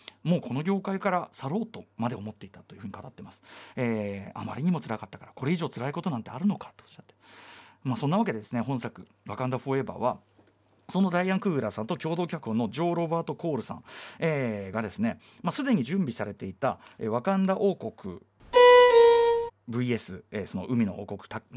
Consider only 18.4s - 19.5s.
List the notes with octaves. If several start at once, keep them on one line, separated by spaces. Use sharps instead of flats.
B4
A#4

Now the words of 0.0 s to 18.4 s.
もうこの業界から去ろうとまで思っていたというふうに語ってます、えー、あまりにも辛かったからこれ以上辛いことなんてあるのかとおっしゃって。まあそんなわけでですね本作「ワカンダ・フォーエバー」はそのダイアン・クーラーさんと共同脚本のジョー・ロバート・コールさん、えー、がですね、まあ、すでに準備されていた、えー、ワカンダ王国